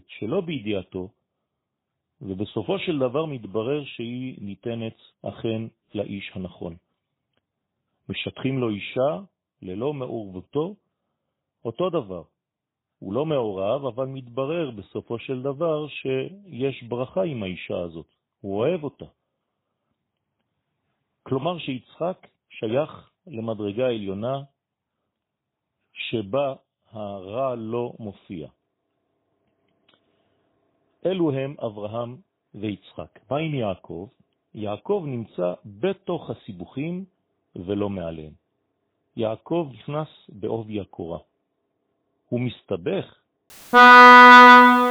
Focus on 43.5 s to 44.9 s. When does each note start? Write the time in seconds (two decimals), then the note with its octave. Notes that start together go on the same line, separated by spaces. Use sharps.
43.75 B3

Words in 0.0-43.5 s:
שלא בידיעתו, ובסופו של דבר מתברר שהיא ניתנת אכן לאיש הנכון. משטחים לו אישה ללא מעורבותו, אותו דבר. הוא לא מעורב, אבל מתברר בסופו של דבר שיש ברכה עם האישה הזאת. הוא אוהב אותה. כלומר שיצחק שייך למדרגה העליונה שבה הרע לא מופיע. אלו הם אברהם ויצחק. מה עם יעקב? יעקב נמצא בתוך הסיבוכים ולא מעליהם. יעקב נכנס בעובי הקורה. הוא מסתבך,